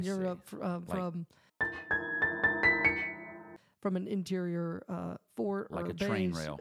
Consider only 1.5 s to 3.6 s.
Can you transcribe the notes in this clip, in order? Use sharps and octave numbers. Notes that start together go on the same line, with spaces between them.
A6
G#6
A6
A6
B6
C#7